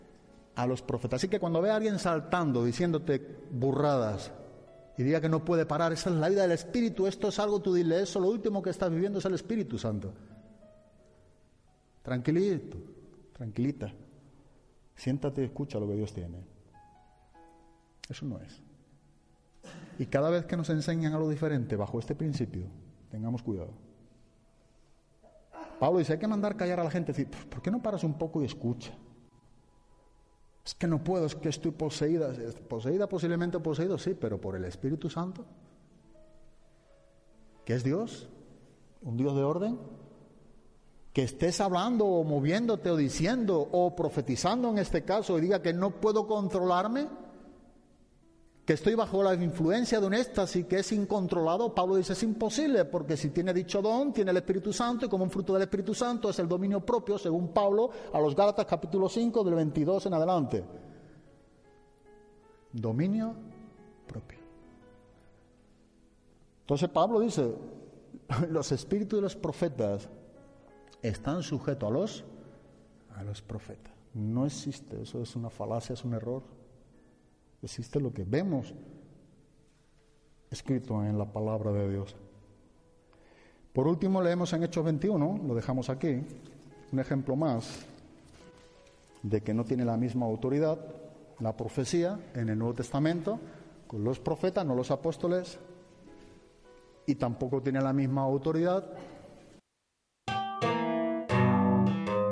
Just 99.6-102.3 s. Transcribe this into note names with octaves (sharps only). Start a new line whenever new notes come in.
G4
E3 A#3
G2 B2
E3
G#2